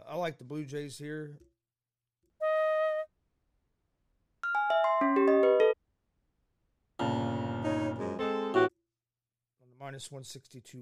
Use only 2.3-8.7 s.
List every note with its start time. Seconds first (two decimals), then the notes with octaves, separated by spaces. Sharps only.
2.41 D#5
4.43 F6
4.55 G#5
4.70 E5
4.84 C6
5.01 C#4
5.16 G4
5.28 D#5
5.43 B4
5.60 A4
7.00 G1 A#2 C#3 A5
7.63 D#4 C#5
7.97 F#2 F3 G#3
8.19 G#3 C4 A4
8.54 A2 E3 F#4 G4